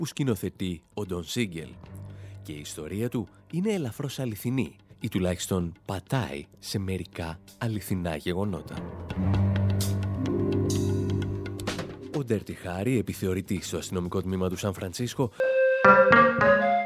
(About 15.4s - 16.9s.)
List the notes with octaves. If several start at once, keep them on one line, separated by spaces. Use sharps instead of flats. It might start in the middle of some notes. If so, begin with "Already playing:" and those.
Already playing: C5
G3
A#3
G#3 C#5
F5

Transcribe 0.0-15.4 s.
σκηνοθετεί ο Don Siegel. Και η ιστορία του είναι ελαφρώς αληθινή ή τουλάχιστον πατάει σε μερικά αληθινά γεγονότα. Ο Ντέρτι Χάρη, επιθεωρητής στο αστυνομικό τμήμα του Σαν Φρανσίσκο,